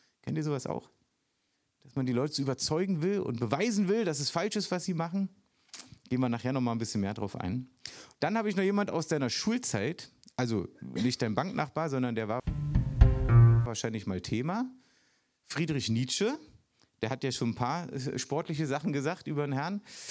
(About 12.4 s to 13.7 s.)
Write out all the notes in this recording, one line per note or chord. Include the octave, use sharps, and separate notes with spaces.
D3
C3
C3
A#2